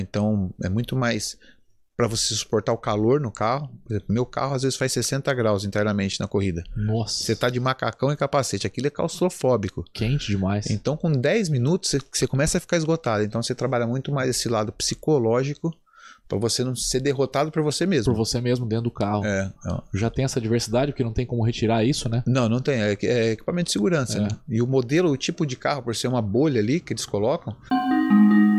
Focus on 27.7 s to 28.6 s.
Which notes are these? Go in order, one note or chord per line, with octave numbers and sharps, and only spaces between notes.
C4 F#5
D#4
G#3
D#4